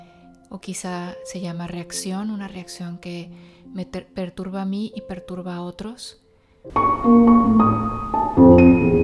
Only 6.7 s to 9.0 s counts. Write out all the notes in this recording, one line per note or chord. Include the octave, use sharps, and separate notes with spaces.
C#6
A#3
C#6
A2
D#6
A5
F2
D#7
E2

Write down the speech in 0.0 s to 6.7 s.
O quizá se llama reacción, una reacción que me perturba a mí y perturba a otros.